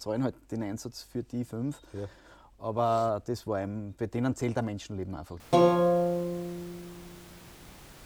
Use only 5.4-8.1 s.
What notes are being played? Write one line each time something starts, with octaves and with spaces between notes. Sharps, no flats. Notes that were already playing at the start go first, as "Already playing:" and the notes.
F3 C#5 C#6